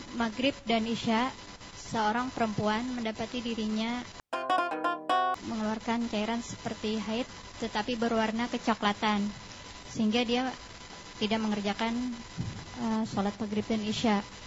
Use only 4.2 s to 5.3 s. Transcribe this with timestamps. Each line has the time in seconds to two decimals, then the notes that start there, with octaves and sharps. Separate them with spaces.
4.33 C3 F4
4.50 F#4
4.58 F4
4.71 D#3 G3 B3
4.84 F4
5.09 C3 F#4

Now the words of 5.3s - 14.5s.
mengeluarkan cairan seperti haid tetapi berwarna kecoklatan sehingga dia tidak mengerjakan uh, sholat maghrib dan isya.